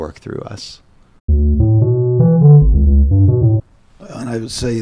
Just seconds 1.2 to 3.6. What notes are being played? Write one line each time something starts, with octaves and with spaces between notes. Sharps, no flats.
D2
A2
B2
E3
D3
G#1
C#2
C#2
G2
B2
A2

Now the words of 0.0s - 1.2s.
work through us.